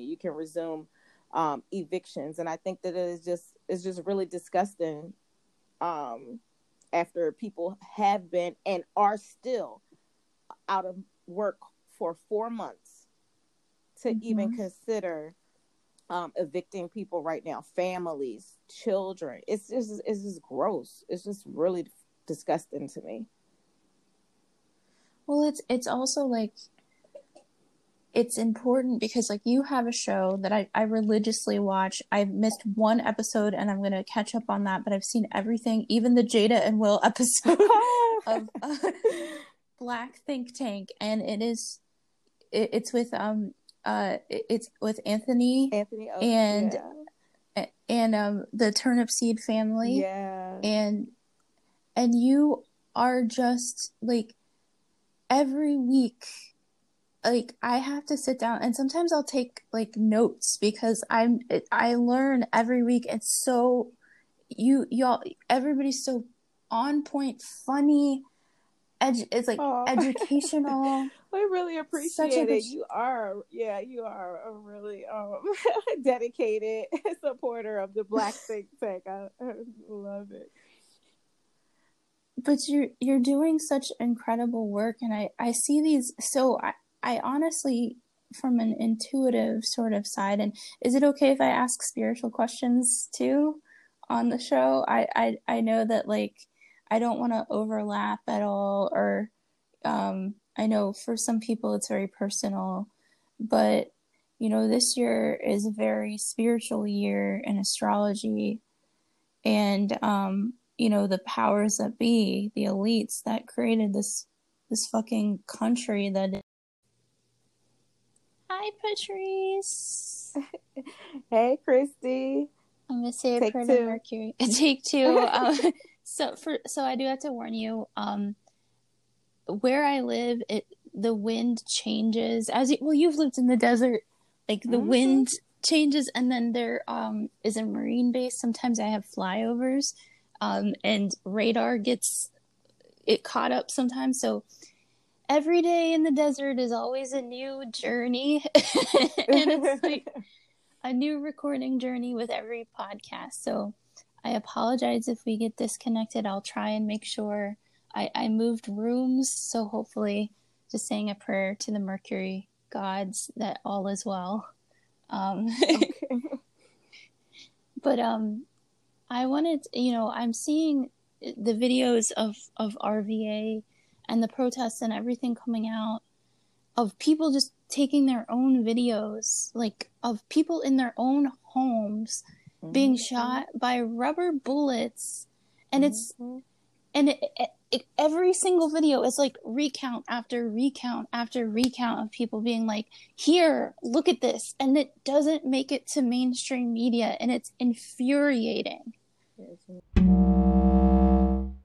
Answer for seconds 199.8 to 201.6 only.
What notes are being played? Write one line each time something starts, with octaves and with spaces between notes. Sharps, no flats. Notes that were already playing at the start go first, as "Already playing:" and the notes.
C2 F#3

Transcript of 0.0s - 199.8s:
You can resume um evictions. And i think that it is just it's just really disgusting um after people have been and are still out of work for four months to mm-hmm. even consider um, evicting people right now, families, children. It's just it's just gross. It's just really disgusting to me. Well, it's it's also like it's important because like you have a show that I, I religiously watch. I've missed one episode and I'm gonna catch up on that, but I've seen everything, even the Jada and Will episode of uh, Black Think Tank, and it is it, it's with um uh it's with Anthony Anthony oh, and yeah. and um the turnip seed family yeah and and you are just like every week like I have to sit down and sometimes I'll take like notes because I'm I learn every week. It's so you y'all everybody's so on point, funny. Edu- it's like educational. I really appreciate it. Good... You are, yeah, you are a really um, dedicated supporter of the Black Think Tank. I, I love it but you're you're doing such incredible work and i i see these so i i honestly from an intuitive sort of side and is it okay if i ask spiritual questions too on the show i i, I know that like i don't want to overlap at all or um i know for some people it's very personal but you know this year is a very spiritual year in astrology and um you know the powers that be the elites that created this this fucking country that hi patrice. Hey Kristy. I'm gonna say take a prayer to mercury. Take two um, so for so i do have to warn you um where i live it the wind changes as you, well you've lived in the desert like the mm-hmm. wind changes and then there um is a marine base sometimes i have flyovers um, and radar gets it caught up sometimes. So every day in the desert is always a new journey, and it's like a new recording journey with every podcast. So I apologize if we get disconnected. I'll try and make sure I, I moved rooms, so hopefully, just saying a prayer to the Mercury gods that all is well. Um, okay. but um, I wanted, you know, I'm seeing the videos of of RVA and the protests and everything coming out of people just taking their own videos, like of people in their own homes mm-hmm. being shot by rubber bullets, and mm-hmm. it's and it, it, it, every single video is like recount after recount after recount of people being like, "Here, look at this," and it doesn't make it to mainstream media, and it's infuriating.